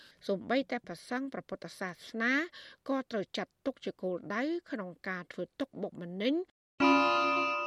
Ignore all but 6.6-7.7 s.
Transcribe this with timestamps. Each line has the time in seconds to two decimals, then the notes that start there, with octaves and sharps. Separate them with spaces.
6.80 C#4 F4 D5 B5 D#6 D7 E7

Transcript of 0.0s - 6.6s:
សូម្បីតែប្រសង់ព្រះពុទ្ធសាសនាក៏ត្រូវចាត់ទុកជាគោលដៅក្នុងការធ្វើទុកបុកម្នេញ